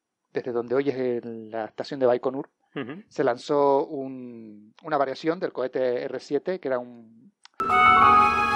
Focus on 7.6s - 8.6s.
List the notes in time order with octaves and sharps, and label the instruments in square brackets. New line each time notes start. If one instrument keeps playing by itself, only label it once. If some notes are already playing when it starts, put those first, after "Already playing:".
Already playing: [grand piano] E6
[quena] F#5 [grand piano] D#6
[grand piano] E6
C#6
[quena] G#5 [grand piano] D#6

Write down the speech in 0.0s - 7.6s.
desde donde hoy es la estación de Baikonur, se lanzó un, una variación del cohete R-7, que era un,